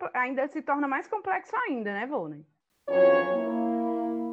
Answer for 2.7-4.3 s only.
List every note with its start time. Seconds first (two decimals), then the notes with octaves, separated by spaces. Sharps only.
2.88 F2 E3 F#3 C#4 C#5
3.33 A#3 E4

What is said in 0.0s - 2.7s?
ainda se torna mais complexo ainda, né, Volney?